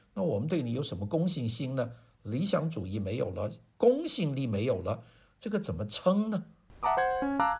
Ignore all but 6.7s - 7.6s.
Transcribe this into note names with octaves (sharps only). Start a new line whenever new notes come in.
E5 F#5 A5 A#5 D6 D#6
C5 F#5 G#6
C#4
F5 A5 A#5 D6 E6 F#6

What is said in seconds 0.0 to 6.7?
那我们对你有什么公信心呢？理想主义没有了，公信力没有了，这个怎么撑呢？